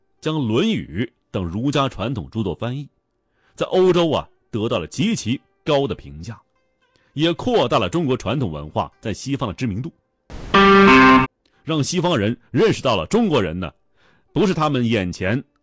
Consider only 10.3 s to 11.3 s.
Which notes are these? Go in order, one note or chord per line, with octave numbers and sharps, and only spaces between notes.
G3
C3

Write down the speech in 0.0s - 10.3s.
将《论语》等儒家传统著作翻译，在欧洲啊。得到了极其高的评价，也扩大了中国传统文化在西方的知名度，